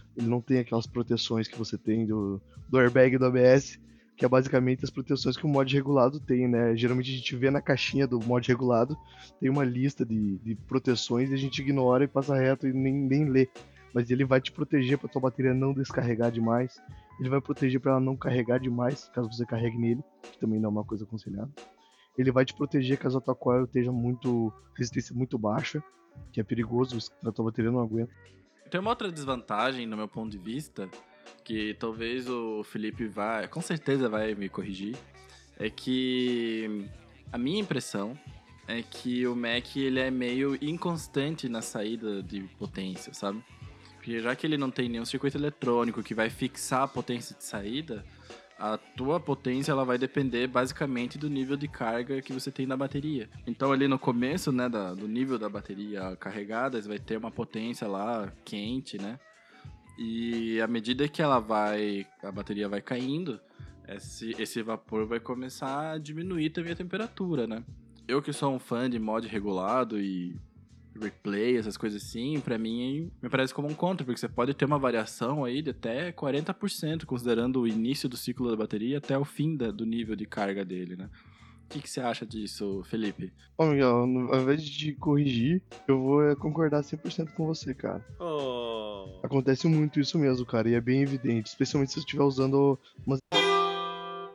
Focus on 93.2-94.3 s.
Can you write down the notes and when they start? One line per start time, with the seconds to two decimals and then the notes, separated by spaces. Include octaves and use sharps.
93.32 F3 G4 B4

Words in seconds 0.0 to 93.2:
Ele não tem aquelas proteções que você tem do, do airbag do ABS, que é basicamente as proteções que o mod regulado tem, né? Geralmente a gente vê na caixinha do mod regulado, tem uma lista de, de proteções e a gente ignora e passa reto e nem, nem lê. Mas ele vai te proteger para tua bateria não descarregar demais, ele vai proteger para ela não carregar demais, caso você carregue nele, que também não é uma coisa aconselhada ele vai te proteger caso a tua coil esteja muito resistência muito baixa, que é perigoso, a tua bateria não aguenta. Tem uma outra desvantagem, no meu ponto de vista, que talvez o Felipe vai, com certeza vai me corrigir, é que a minha impressão é que o Mac ele é meio inconstante na saída de potência, sabe? Porque já que ele não tem nenhum circuito eletrônico que vai fixar a potência de saída, a tua potência ela vai depender basicamente do nível de carga que você tem na bateria. Então ali no começo, né, da, do nível da bateria carregada, você vai ter uma potência lá quente, né? E à medida que ela vai, a bateria vai caindo, esse, esse vapor vai começar a diminuir também a temperatura, né? Eu que sou um fã de mod regulado e replay, essas coisas assim, pra mim me parece como um contra, porque você pode ter uma variação aí de até 40%, considerando o início do ciclo da bateria até o fim da, do nível de carga dele, né? O que, que você acha disso, Felipe? Ô, Miguel, ao invés de corrigir, eu vou é, concordar 100% com você, cara. Oh. Acontece muito isso mesmo, cara, e é bem evidente, especialmente se você estiver usando umas